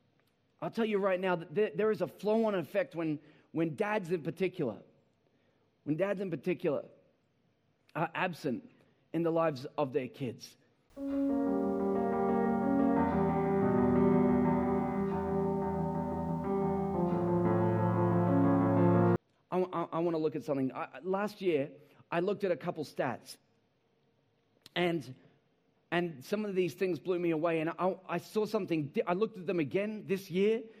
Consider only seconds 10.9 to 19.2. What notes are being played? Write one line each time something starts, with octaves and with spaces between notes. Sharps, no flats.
C#4
C#4
A#3
G3
G3
G3
A#3
G3
A#3
A#3
C#4
A#3
E2
G3
G3
G3
B2
E2
G3
E2
E2
E2
G3
G3
G3
E2
G3
E2
E2
E2
E2
E2
E2
G3
E2
E2
F3
A2
F3
A2
A3
F3
F3
F3
C#4
A2
A2
F3
A#3